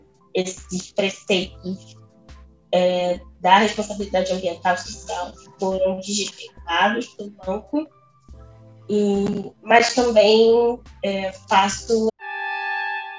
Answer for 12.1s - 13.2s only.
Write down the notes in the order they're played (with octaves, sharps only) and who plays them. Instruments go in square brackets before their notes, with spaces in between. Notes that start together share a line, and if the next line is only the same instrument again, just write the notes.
[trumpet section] G4 G#5 A5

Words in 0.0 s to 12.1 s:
esses preceitos é, da responsabilidade ambiental e social foram digitificados pelo banco, e, mas também é, faço